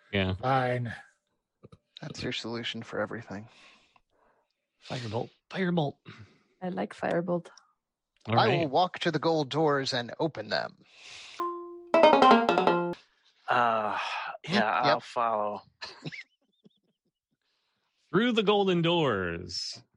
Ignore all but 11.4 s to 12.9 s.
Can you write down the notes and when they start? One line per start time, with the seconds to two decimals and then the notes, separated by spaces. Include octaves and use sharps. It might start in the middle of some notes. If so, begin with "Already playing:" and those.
Already playing: F4
11.94 E4
12.03 D#4
12.13 C#4
12.22 C4
12.31 A#3
12.49 F3
12.58 F#3
12.67 F3